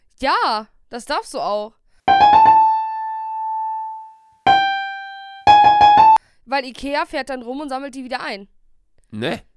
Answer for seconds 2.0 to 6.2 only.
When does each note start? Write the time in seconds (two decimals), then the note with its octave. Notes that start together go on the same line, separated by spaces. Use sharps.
2.08 G5
2.21 G#5
2.33 A5
2.46 A5
4.47 G5
5.47 G#5
5.64 G#5
5.81 G#5
5.97 A5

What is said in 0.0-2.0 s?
Ja, das darfst du auch.